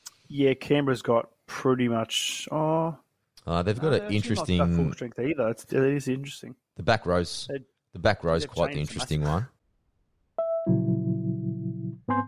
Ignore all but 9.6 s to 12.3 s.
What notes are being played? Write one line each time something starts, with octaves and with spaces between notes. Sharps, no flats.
E5
A#2 C#3 F3 F#3 E4
G#2 B3 C4 G#5 C6 G6